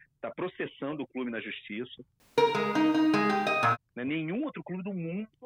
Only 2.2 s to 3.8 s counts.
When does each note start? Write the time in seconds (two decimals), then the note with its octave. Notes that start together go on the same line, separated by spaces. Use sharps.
2.38 A#4
2.55 G#3
2.75 D#4
2.94 D#4
3.14 G#3
3.30 G4
3.47 D#5
3.63 A#2